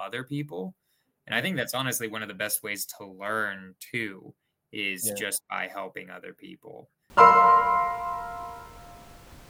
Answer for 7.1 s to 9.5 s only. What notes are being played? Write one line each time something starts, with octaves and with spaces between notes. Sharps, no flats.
A#4 F5 B5 C6 E6 F6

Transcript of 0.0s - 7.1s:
other people. And I think that's honestly one of the best ways to learn too is yeah. just by helping other people.